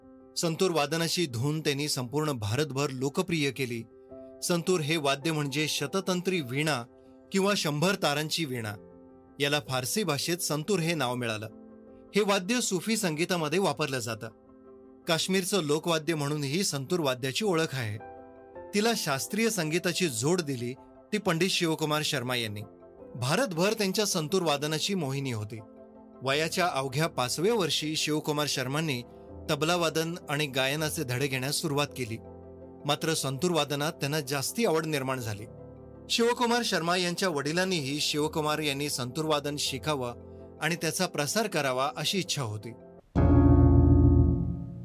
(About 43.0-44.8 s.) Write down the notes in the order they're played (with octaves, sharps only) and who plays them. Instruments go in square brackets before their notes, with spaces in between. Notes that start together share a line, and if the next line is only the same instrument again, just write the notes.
[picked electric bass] E1 A#1 C#3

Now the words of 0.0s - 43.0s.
संतूर वादनाची धून त्यांनी संपूर्ण भारतभर लोकप्रिय केली. संतूर हे वाद्य म्हणजे शततंत्री वीणा किंवा शंभर तारांची वीणा. याला फारसी भाषेत संतूर हे नाव मिळालं. हे वाद्य सुफी संगीतामध्ये वापरलं जातं. काश्मीरचं लोकवाद्य म्हणूनही संतूर वाद्याची ओळख आहे. तिला शास्त्रीय संगीताची जोड दिली ती पंडित शिवकुमार शर्मा यांनी. भारतभर त्यांच्या संतूर वादनाची मोहिनी होती. वयाच्या अवघ्या पाचव्या वर्षी शिवकुमार शर्मांनी तबलावादन आणि गायनाचे धडे घेण्यास सुरुवात केली. मात्र संतूर वादनात त्यांना जास्ती आवड निर्माण झाली. शिवकुमार शर्मा यांच्या वडिलांनीही शिवकुमार यांनी संतूर वादन शिकावं आणि त्याचा प्रसार करावा अशी इच्छा होती.